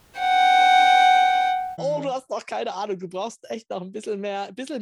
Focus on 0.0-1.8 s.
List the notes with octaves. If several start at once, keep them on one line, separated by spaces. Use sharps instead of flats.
F#5 G5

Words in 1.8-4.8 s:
oh, du hast noch keine Ahnung, du brauchst echt noch ein bisschen mehr, ein bisschen